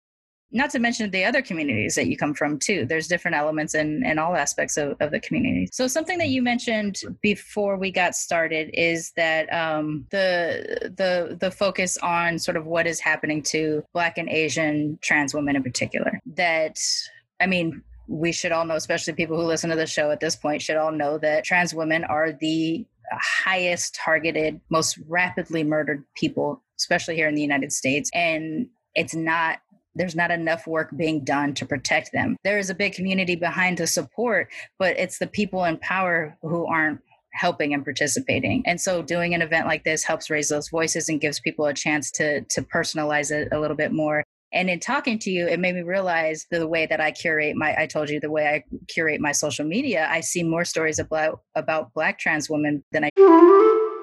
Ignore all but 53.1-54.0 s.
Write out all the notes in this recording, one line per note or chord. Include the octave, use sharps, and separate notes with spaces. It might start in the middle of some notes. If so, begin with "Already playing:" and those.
G4
E4
F4
G4
A4